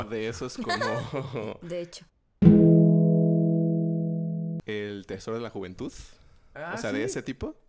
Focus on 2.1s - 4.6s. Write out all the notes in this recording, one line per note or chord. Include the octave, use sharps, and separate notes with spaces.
E3 G#3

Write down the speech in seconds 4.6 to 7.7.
El Tesoro de la Juventud. Ah, o sea, ¿sí? de ese tipo.